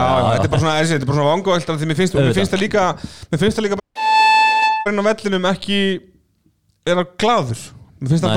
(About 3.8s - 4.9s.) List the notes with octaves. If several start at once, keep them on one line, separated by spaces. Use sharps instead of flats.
A5